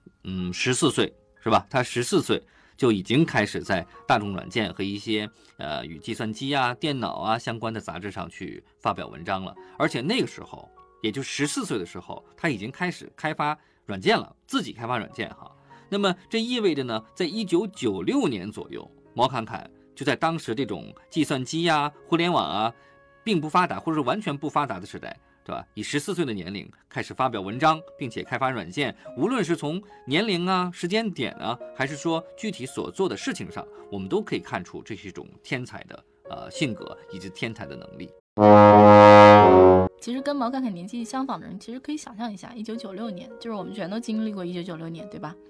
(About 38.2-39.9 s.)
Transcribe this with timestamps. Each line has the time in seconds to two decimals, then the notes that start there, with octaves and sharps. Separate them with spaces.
38.39 G#2
38.73 G#2
39.42 F#2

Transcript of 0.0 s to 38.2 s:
嗯，十四岁是吧？他十四岁就已经开始在大众软件和一些呃与计算机啊、电脑啊相关的杂志上去发表文章了。而且那个时候，也就十四岁的时候，他已经开始开发软件了，自己开发软件哈。那么这意味着呢，在一九九六年左右，毛侃侃就在当时这种计算机呀、互联网啊并不发达或者是完全不发达的时代。对吧？以十四岁的年龄开始发表文章，并且开发软件，无论是从年龄啊、时间点啊，还是说具体所做的事情上，我们都可以看出这是一种天才的呃性格以及天才的能力。